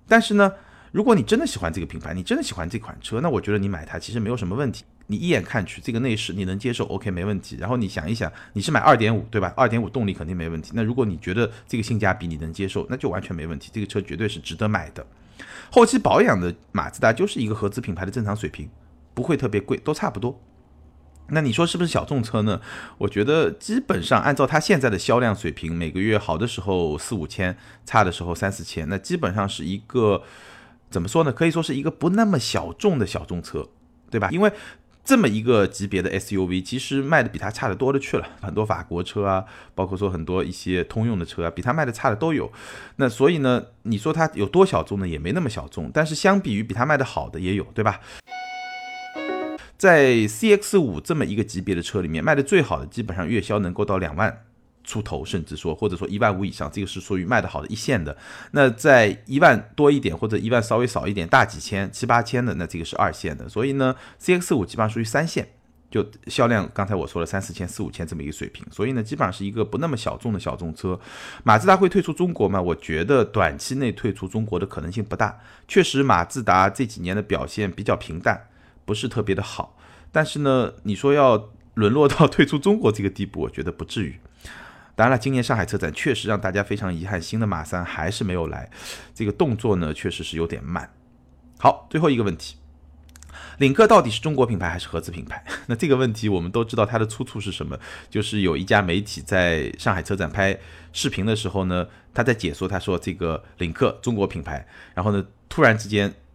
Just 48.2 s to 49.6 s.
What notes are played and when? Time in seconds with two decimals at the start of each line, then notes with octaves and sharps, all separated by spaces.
48.28 F#5
49.15 D#4 C#5
49.28 F#4
49.41 D#4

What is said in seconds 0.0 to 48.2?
但是呢，如果你真的喜欢这个品牌，你真的喜欢这款车，那我觉得你买它其实没有什么问题。你一眼看去，这个内饰你能接受，OK，没问题。然后你想一想，你是买二点五对吧？二点五动力肯定没问题。那如果你觉得这个性价比你能接受，那就完全没问题。这个车绝对是值得买的。后期保养的马自达就是一个合资品牌的正常水平，不会特别贵，都差不多。那你说是不是小众车呢？我觉得基本上按照它现在的销量水平，每个月好的时候四五千，差的时候三四千，那基本上是一个怎么说呢？可以说是一个不那么小众的小众车，对吧？因为 这么一个级别的 SUV，其实卖的比它差的多了去了，很多法国车啊，包括说很多一些通用的车啊，比它卖的差的都有。那所以呢，你说它有多小众呢？也没那么小众。但是相比于比它卖的好的也有，对吧？